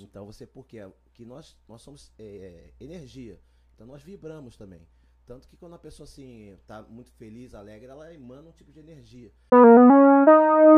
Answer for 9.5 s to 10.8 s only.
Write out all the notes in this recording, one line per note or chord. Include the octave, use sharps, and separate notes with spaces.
B3
A#3
B3
C#4
D#4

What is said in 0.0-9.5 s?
Então você, porque que nós, nós somos é, é, energia, então nós vibramos também. Tanto que quando a pessoa assim está muito feliz, alegre, ela emana um tipo de energia.